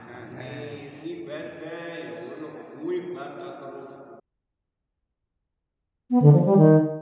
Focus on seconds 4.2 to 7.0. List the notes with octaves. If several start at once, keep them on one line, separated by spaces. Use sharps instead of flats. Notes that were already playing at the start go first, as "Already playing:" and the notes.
B3
D3
F3
G3
D#3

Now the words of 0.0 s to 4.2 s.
Eh, ibadah ya ngono. Ibadah terus.